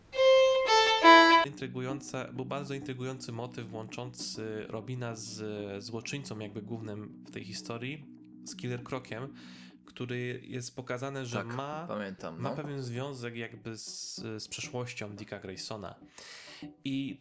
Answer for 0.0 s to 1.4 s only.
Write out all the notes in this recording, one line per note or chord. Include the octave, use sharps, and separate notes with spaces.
C5
A4
E4